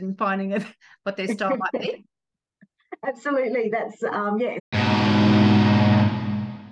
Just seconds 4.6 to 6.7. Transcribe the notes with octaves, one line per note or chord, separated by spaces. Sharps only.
G#2 B2